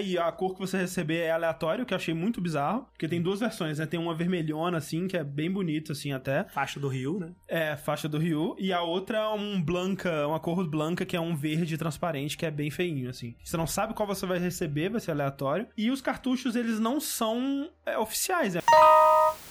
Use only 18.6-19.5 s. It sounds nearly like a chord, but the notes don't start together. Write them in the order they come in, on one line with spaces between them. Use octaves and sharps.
A#5 D#5 B5 D#6